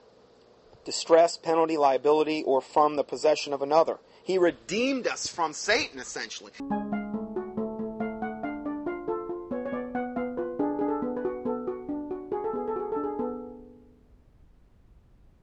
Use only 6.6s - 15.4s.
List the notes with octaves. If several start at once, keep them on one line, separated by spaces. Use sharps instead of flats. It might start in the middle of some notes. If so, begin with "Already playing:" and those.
Already playing: C#4
G#3 G#5
G#3 F5
A3
F#4
A3
A3
A3 F5
A3 F#5
D4 F5
D4 D5
F4 F5
F4 A4
F4
B3 C#5
C#5
B3 D5
B3 F#5
B3 F5
F4 B4
D4 G#4
D4 G#4
A4
B3
B4
F#4
B3 A4
F#4
D4
F#4
F#4 G#4
A4
B3 G#4
A4
F#4 G#4
D4 A4
G#4
B3 A4